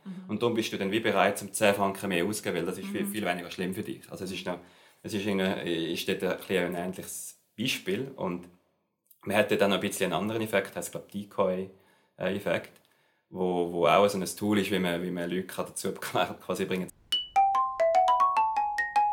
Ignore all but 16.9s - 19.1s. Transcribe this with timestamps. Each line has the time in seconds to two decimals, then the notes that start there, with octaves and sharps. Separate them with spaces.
17.12 F#7
17.36 G5
17.55 C6
17.80 E5
17.95 F#5
18.08 B5
18.20 C#6
18.37 A5
18.57 G#5
18.78 A#6
18.96 G#5